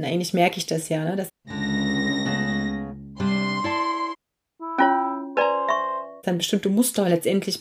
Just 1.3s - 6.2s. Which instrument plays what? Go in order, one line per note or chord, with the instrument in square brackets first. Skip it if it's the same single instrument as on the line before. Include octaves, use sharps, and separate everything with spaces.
[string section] C#2 A#6 [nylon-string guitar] D3
[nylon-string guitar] C#3 A3 B3
[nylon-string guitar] C3 G3 D4 [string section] C6
[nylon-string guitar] E4 D5 A5
[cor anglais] E4
[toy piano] C#4 F4 C#5 [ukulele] G5
[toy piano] B4 D5 [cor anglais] C5 [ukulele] G#5 A#5
[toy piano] E5 C#6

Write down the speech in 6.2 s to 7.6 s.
dann bestimmte Muster letztendlich